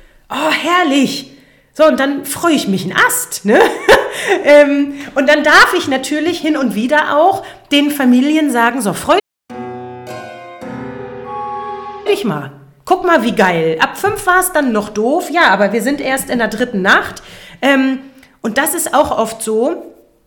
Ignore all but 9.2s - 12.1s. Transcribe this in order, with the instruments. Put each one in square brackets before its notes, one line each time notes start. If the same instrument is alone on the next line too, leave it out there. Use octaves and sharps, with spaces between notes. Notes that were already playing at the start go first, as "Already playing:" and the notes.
[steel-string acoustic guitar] F#2 [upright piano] B2
[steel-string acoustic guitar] F4 C5 D#5 [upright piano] F#5
[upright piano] D#1 C3 [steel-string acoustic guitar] B3 [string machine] G4 G#4
[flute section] G#5 C#6